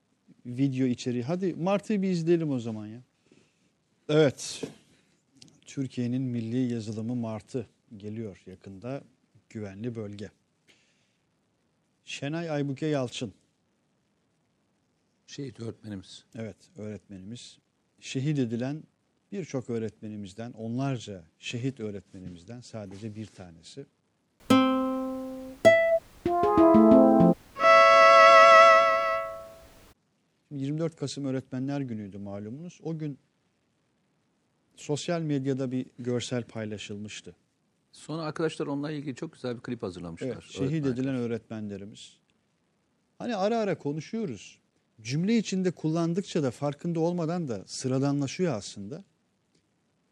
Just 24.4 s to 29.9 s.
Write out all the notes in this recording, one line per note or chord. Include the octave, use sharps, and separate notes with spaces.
C4
E5
F4
G#4
E4
A3
C4
F3
C#5 E5